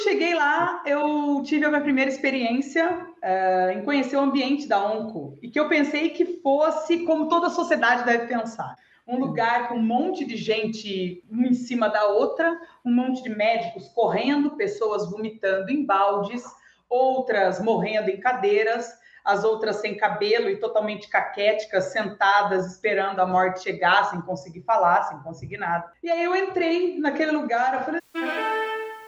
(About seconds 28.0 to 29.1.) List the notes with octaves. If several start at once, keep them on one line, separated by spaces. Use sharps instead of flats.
E4
C4
D#4
E4
A4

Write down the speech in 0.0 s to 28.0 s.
cheguei lá, eu tive a minha primeira experiência uh, em conhecer o ambiente da Onco e que eu pensei que fosse como toda a sociedade deve pensar. Um lugar com um monte de gente uma em cima da outra, um monte de médicos correndo, pessoas vomitando em baldes, outras morrendo em cadeiras, as outras sem cabelo e totalmente caquéticas, sentadas, esperando a morte chegar, sem conseguir falar, sem conseguir nada. E aí eu entrei naquele lugar, eu falei